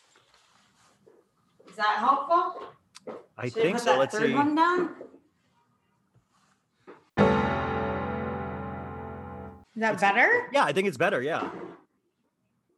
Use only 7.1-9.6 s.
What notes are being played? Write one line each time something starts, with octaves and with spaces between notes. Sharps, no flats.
F1 D2 G3 B3 A4 C#5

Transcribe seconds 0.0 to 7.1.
Is that helpful? I Should think so. Let's third see. one down. Is